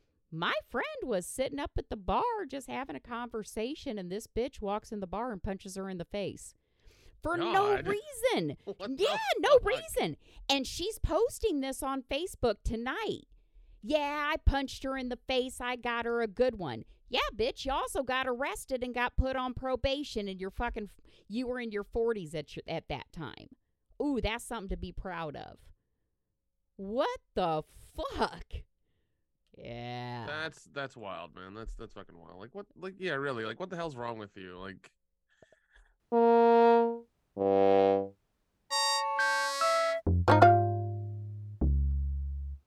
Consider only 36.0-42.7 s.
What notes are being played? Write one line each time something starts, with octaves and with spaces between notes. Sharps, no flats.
A#3
G2
C#5 A5 A#5
C#4 G6
E5 E6
F2
G#2 F3 C#4 D#4
G3 F4 F5
C#2